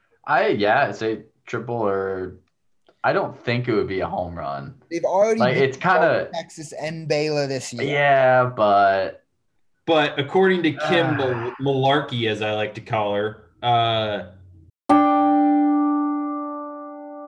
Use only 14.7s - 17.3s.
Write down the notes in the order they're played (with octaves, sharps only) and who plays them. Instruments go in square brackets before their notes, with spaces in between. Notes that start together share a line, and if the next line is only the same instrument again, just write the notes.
[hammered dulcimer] D4 G5